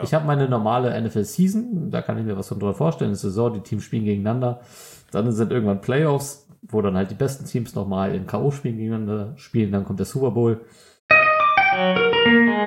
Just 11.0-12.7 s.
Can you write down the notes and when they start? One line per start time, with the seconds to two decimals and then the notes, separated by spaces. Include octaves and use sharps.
11.11 D#5
11.23 D#5
11.40 D6
11.57 G5
11.72 F#3
11.96 A#4
12.13 A#4
12.26 A#3
12.47 G#3